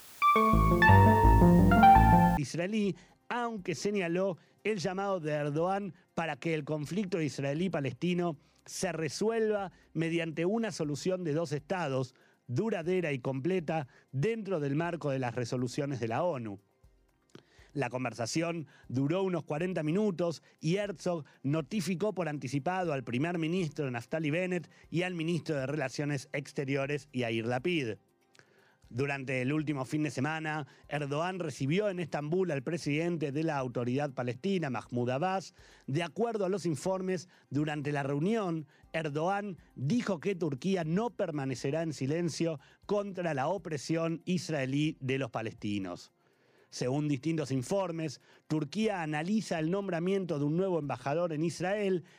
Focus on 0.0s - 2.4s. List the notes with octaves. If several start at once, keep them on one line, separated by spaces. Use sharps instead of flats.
D6
A3 C#6
A1
F3
A5
G2 A#5
A3
A1
F3
G2
F5
A3
G5
A1 A5
F3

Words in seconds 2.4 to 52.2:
israelí, aunque señaló el llamado de Erdogan para que el conflicto israelí-palestino se resuelva mediante una solución de dos estados, duradera y completa, dentro del marco de las resoluciones de la ONU. La conversación duró unos 40 minutos y Herzog notificó por anticipado al primer ministro Naftali Bennett y al ministro de Relaciones Exteriores Yair Lapid. Durante el último fin de semana, Erdogan recibió en Estambul al presidente de la autoridad palestina, Mahmoud Abbas. De acuerdo a los informes, durante la reunión, Erdogan dijo que Turquía no permanecerá en silencio contra la opresión israelí de los palestinos. Según distintos informes, Turquía analiza el nombramiento de un nuevo embajador en Israel,